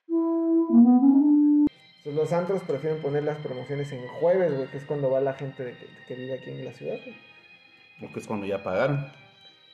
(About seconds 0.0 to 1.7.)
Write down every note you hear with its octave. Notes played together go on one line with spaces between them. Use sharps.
E4
A#3
B3
C#4
D#4
D4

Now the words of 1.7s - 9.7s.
Entonces los antros prefieren poner las promociones en jueves, güey, que es cuando va la gente de que, que vive aquí en la ciudad, güey. Porque es cuando ya pagaron.